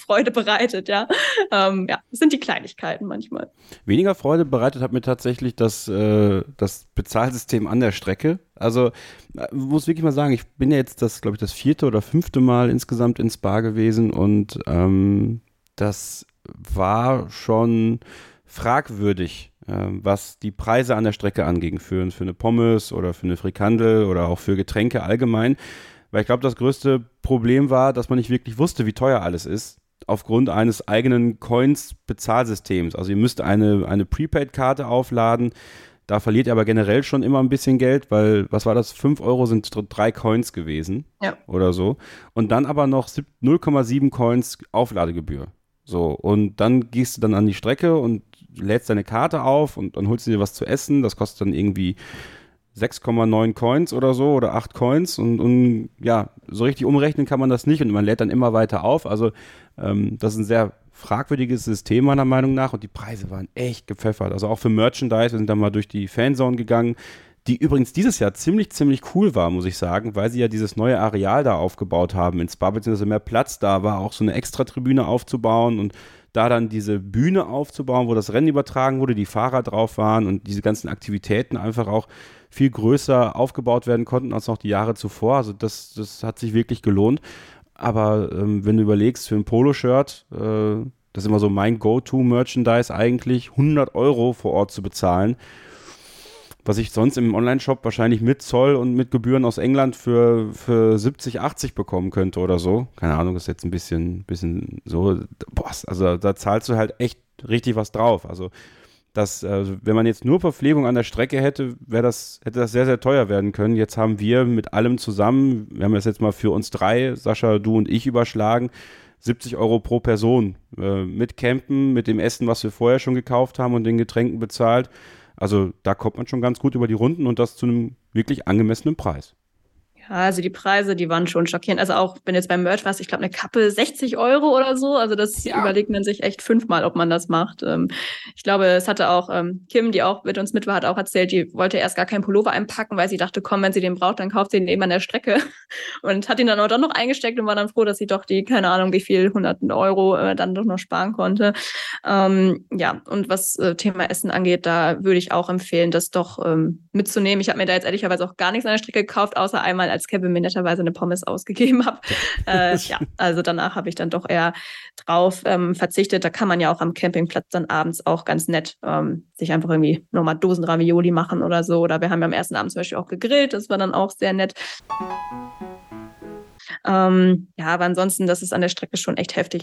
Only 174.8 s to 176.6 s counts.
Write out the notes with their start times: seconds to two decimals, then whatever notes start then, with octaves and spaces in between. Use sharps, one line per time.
174.90 A5 C#6
175.00 F#3
175.10 G#5 B5
175.31 B2
175.61 F#3
175.91 A2
176.22 E3 G#3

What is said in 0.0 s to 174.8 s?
Freude bereitet, ja. Ähm, ja, es sind die Kleinigkeiten manchmal. Weniger Freude bereitet hat mir tatsächlich das, äh, das Bezahlsystem an der Strecke. Also äh, muss wirklich mal sagen, ich bin ja jetzt das, glaube ich, das vierte oder fünfte Mal insgesamt ins Bar gewesen und ähm, das war schon fragwürdig, äh, was die Preise an der Strecke anging, für, für eine Pommes oder für eine Frikandel oder auch für Getränke allgemein. Weil ich glaube, das größte Problem war, dass man nicht wirklich wusste, wie teuer alles ist, aufgrund eines eigenen Coins-Bezahlsystems. Also ihr müsst eine, eine Prepaid-Karte aufladen. Da verliert ihr aber generell schon immer ein bisschen Geld, weil, was war das? 5 Euro sind drei Coins gewesen. Ja. Oder so. Und dann aber noch 0,7 Coins Aufladegebühr. So, und dann gehst du dann an die Strecke und lädst deine Karte auf und dann holst du dir was zu essen. Das kostet dann irgendwie 6,9 Coins oder so oder 8 Coins und, und, ja, so richtig umrechnen kann man das nicht und man lädt dann immer weiter auf. Also ähm, das ist ein sehr fragwürdiges System meiner Meinung nach und die Preise waren echt gepfeffert. Also auch für Merchandise, wir sind dann mal durch die Fanzone gegangen, die übrigens dieses Jahr ziemlich, ziemlich cool war, muss ich sagen, weil sie ja dieses neue Areal da aufgebaut haben in Spa, beziehungsweise mehr Platz da war, auch so eine Extra-Tribüne aufzubauen und da dann diese Bühne aufzubauen, wo das Rennen übertragen wurde, die Fahrer drauf waren und diese ganzen Aktivitäten einfach auch viel größer aufgebaut werden konnten als noch die Jahre zuvor. Also das, das hat sich wirklich gelohnt. Aber ähm, wenn du überlegst, für ein Poloshirt, äh, das ist immer so mein Go-To-Merchandise eigentlich, 100 Euro vor Ort zu bezahlen was ich sonst im Online-Shop wahrscheinlich mit Zoll und mit Gebühren aus England für, für 70, 80 bekommen könnte oder so. Keine Ahnung, ist jetzt ein bisschen, bisschen so, boah, also da zahlst du halt echt richtig was drauf. Also das, also wenn man jetzt nur Verpflegung an der Strecke hätte, das, hätte das sehr, sehr teuer werden können. Jetzt haben wir mit allem zusammen, wir haben das jetzt mal für uns drei, Sascha, du und ich überschlagen, 70 Euro pro Person äh, mit Campen, mit dem Essen, was wir vorher schon gekauft haben und den Getränken bezahlt. Also da kommt man schon ganz gut über die Runden und das zu einem wirklich angemessenen Preis. Also die Preise, die waren schon schockierend. Also auch wenn jetzt beim Merch warst, ich glaube, eine Kappe 60 Euro oder so. Also das ja. überlegt man sich echt fünfmal, ob man das macht. Ähm, ich glaube, es hatte auch ähm, Kim, die auch mit uns mit war, hat auch erzählt, die wollte erst gar keinen Pullover einpacken, weil sie dachte, komm, wenn sie den braucht, dann kauft sie den eben an der Strecke. Und hat ihn dann aber doch noch eingesteckt und war dann froh, dass sie doch die, keine Ahnung, wie viel, hunderten Euro äh, dann doch noch sparen konnte. Ähm, ja, und was äh, Thema Essen angeht, da würde ich auch empfehlen, das doch ähm, mitzunehmen. Ich habe mir da jetzt ehrlicherweise auch gar nichts an der Strecke gekauft, außer einmal als Kevin mir netterweise eine Pommes ausgegeben hat. äh, ja, also danach habe ich dann doch eher drauf ähm, verzichtet. Da kann man ja auch am Campingplatz dann abends auch ganz nett ähm, sich einfach irgendwie nochmal Dosen Ravioli machen oder so. Oder wir haben ja am ersten Abend zum Beispiel auch gegrillt. Das war dann auch sehr nett.